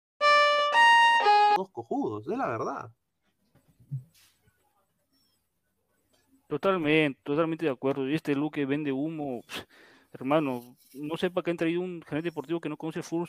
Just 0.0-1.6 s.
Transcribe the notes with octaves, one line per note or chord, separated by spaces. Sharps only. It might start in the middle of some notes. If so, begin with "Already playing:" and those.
D5
A#5
G#4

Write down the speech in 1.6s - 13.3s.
dos cojudos, es la verdad. Totalmente, totalmente de acuerdo. Y este Luque vende humo, hermano, no sé para qué han traído un gerente deportivo que no conoce el fútbol